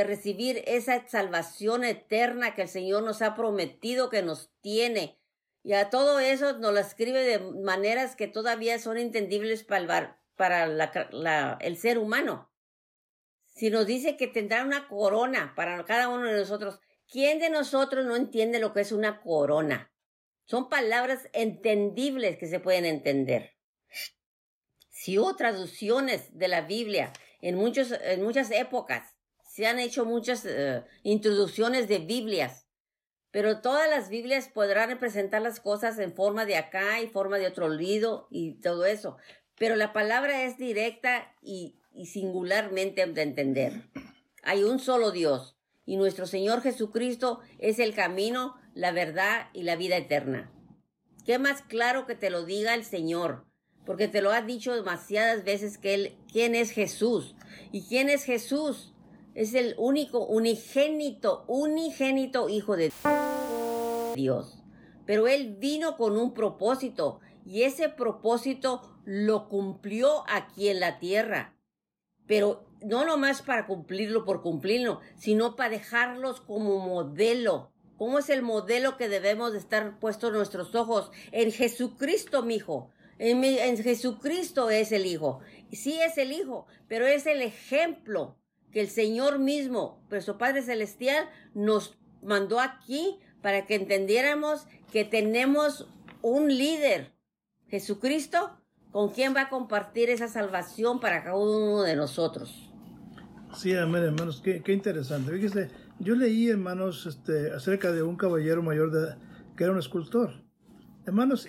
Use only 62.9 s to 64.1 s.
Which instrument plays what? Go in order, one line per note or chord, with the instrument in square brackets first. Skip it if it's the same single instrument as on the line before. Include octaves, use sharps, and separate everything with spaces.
[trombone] C4 [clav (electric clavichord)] D4
[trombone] A#3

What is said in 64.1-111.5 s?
Dios. Pero Él vino con un propósito y ese propósito lo cumplió aquí en la tierra. Pero no nomás para cumplirlo por cumplirlo, sino para dejarlos como modelo. ¿Cómo es el modelo que debemos de estar puestos nuestros ojos? En Jesucristo, mi hijo. En, en Jesucristo es el Hijo. Sí es el Hijo, pero es el ejemplo que el Señor mismo, nuestro Padre Celestial, nos mandó aquí para que entendiéramos que tenemos un líder, Jesucristo, con quien va a compartir esa salvación para cada uno de nosotros. Sí, amén, hermanos, qué, qué interesante. Fíjese, yo leí, hermanos, este, acerca de un caballero mayor de, que era un escultor. Hermanos,